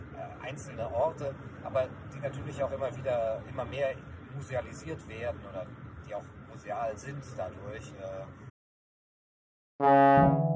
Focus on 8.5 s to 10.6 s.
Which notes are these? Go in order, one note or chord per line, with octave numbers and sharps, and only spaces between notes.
C#3
D3 E3